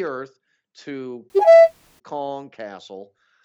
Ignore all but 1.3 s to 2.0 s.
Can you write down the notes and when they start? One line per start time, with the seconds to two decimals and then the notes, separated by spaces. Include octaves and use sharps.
1.35 G4
1.40 G#5
1.46 E5